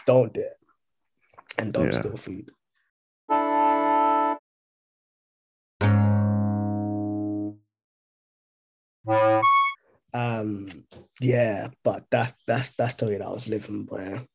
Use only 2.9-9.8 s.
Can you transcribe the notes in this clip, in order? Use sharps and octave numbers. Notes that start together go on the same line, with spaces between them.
D4 E4 A4
G#2 C#4
A2
C#6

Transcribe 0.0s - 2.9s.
don't do it, and don't Yeah. steal food.